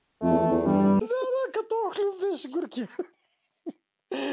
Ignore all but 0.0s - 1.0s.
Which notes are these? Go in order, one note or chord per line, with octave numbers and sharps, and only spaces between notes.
F2 A3
E2
E2
G2 G3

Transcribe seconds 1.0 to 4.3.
Да, като хлюб беше горки.